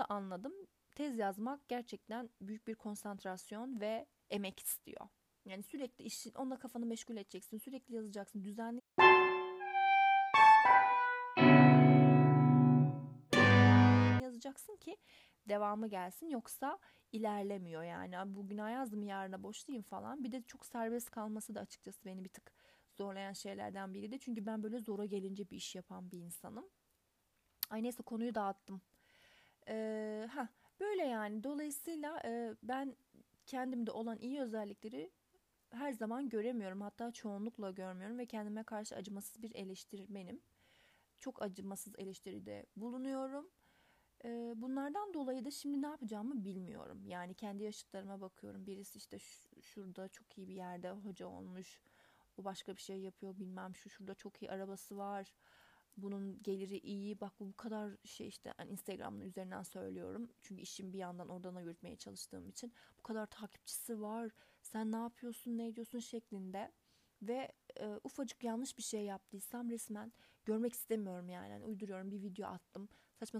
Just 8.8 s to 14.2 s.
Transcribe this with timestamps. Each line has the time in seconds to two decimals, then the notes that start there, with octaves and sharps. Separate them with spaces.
8.98 F#4 A5 C6
9.61 G5
10.34 A5 C#6
10.65 B4 G5 B5
11.37 B2 D3 B3 C#4 E4 F#4
13.33 G#2 G3 G#3 B3 D#4 B4 D5